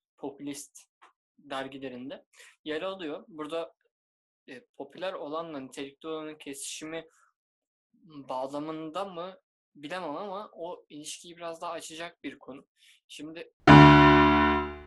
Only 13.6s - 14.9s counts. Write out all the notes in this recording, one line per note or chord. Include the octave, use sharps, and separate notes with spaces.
D2 D3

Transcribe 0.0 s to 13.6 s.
popülist dergilerinde yer alıyor. Burada e, popüler olanla nitelikli olanın kesişimi bağlamında mı bilemem ama o ilişkiyi biraz daha açacak bir konu. Şimdi